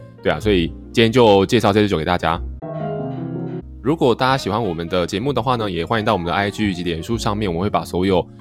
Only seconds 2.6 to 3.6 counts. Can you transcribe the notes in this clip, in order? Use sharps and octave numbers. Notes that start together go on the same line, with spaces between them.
D#3 E5
E5
G#3 F5
C3
E3
F#3